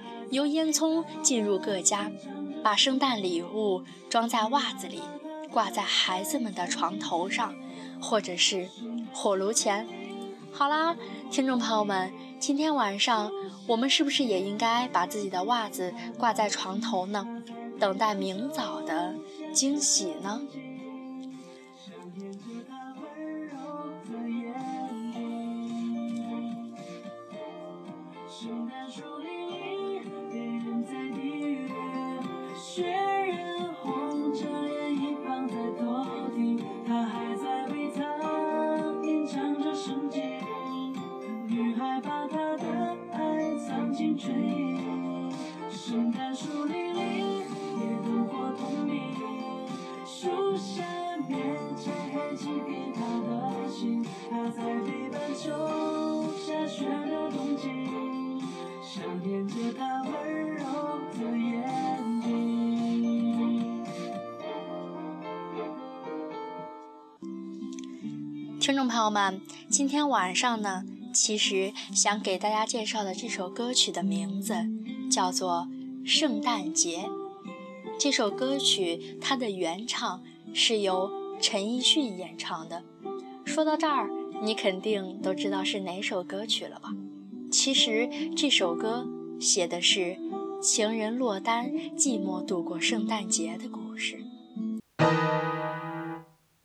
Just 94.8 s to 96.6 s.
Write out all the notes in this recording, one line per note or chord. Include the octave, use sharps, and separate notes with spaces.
D#3 E3 B4 D#5 A5 D#6